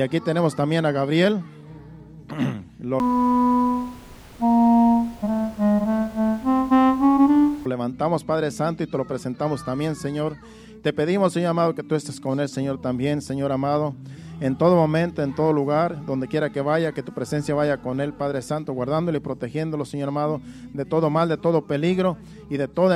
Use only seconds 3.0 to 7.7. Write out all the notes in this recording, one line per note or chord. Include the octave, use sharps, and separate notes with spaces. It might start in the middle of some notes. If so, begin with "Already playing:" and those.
Already playing: B3
A#3
G#3
A3
G#3
G#3
A3
A3
C4
C4
C#4
C#4
D4